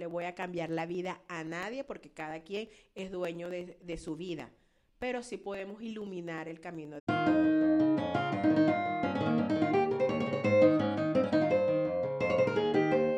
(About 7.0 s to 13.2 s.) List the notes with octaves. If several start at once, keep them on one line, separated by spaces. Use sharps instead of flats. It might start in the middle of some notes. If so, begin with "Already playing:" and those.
D#3 F4
F2 D#4
D#3
F2
C#3
F2 C#4
C#3 F4
G2 F4
D#4
D#3
D#4
G2 F4
D#3
G2 C#4
C#4
D#3
A#3
G2 C#4
D#4
D#3
F4
D#2 G4
C#3 A#4
C5
D#2 C#5
C#5
C#3
C#5
G#2 C5
D#3 D#4
G#2 C#4
D#3 D#4
G2 C4
C#4
D#3 D#4
F4
G2 C5
D#3
F2
C#3
F2 C5
C#5
C#3 C5
A#4
D#2 G#4
D#3 G4
D#2 C5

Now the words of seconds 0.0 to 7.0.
le voy a cambiar la vida a nadie porque cada quien es dueño de su vida pero sí podemos iluminar el camino